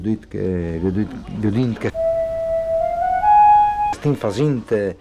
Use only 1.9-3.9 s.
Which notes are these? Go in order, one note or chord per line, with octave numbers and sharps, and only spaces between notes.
E5
F5
F5
F#5
G#5